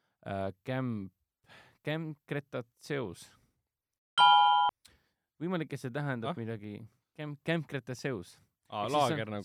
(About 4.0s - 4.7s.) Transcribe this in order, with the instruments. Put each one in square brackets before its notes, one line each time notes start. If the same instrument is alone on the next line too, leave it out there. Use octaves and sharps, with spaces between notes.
[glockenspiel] G#5 B5 F6 G7